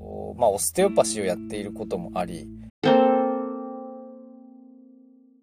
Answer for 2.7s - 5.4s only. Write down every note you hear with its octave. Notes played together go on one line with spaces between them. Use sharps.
A#3 C4 A4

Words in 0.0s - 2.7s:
まあオステオパシーをやっていることもあり、